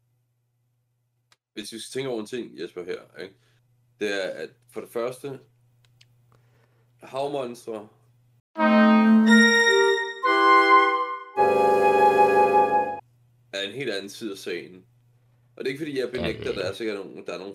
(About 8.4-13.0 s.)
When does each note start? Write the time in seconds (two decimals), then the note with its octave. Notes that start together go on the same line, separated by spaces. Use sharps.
8.58 A3 C4 D#4
9.27 A#4 A#6
9.67 G4
10.24 E4 G4 B4 C6
11.37 D2 G2 C#3 G4 G#5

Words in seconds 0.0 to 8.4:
hvis vi skal tænke over en ting, Jesper, her, ikke? det er, at for det første, havmonstre